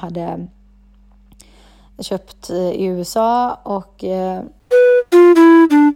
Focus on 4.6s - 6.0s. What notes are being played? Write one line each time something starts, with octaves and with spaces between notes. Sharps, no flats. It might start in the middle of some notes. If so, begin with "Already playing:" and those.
B4
F4
E4
D4